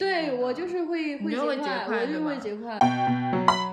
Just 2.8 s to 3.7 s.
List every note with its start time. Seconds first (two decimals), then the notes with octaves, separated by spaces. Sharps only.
2.81 B2 G5
3.07 B2
3.33 F#3
3.48 B5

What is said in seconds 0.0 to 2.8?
对我就是会会结块，我就会结块。